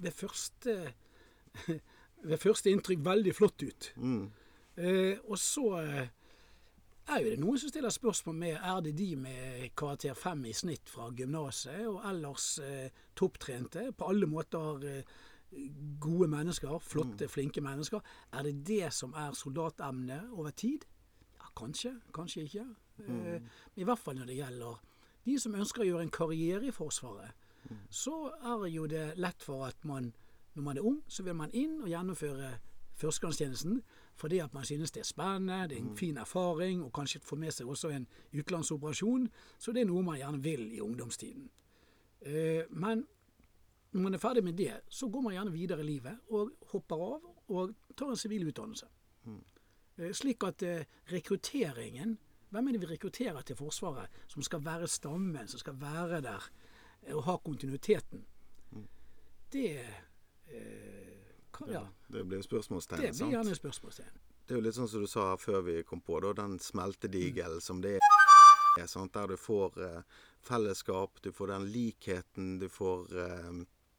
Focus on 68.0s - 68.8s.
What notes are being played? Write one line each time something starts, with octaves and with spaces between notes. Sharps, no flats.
G#5
D#6
G6
D6